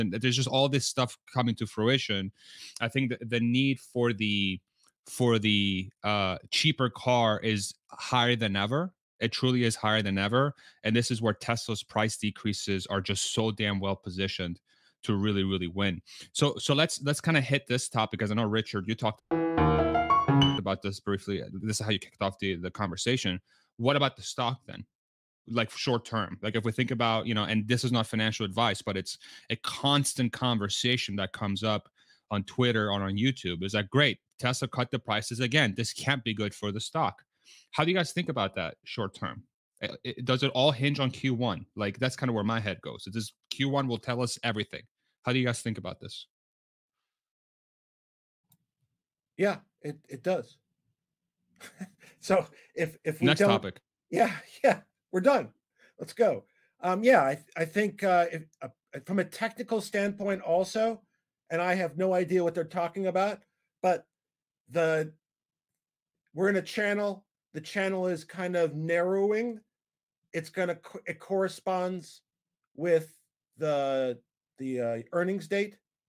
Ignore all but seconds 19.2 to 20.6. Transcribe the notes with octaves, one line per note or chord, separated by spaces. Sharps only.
E3
D#2
E4
F5
C#6
C#3
F#7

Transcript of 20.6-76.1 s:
about this briefly. This is how you kicked off the the conversation. What about the stock then? Like short term. Like if we think about, you know, and this is not financial advice, but it's a constant conversation that comes up on Twitter or on YouTube. Is that great? Tesla cut the prices again. This can't be good for the stock. How do you guys think about that short term? It, it, does it all hinge on Q1? Like that's kind of where my head goes. It is Q1 will tell us everything. How do you guys think about this? Yeah, it, it does. so if if we next don't, topic, yeah, yeah, we're done. Let's go. Um, yeah, I I think uh, if, uh, from a technical standpoint, also, and I have no idea what they're talking about, but the we're in a channel the channel is kind of narrowing. It's to it corresponds with the the uh, earnings date.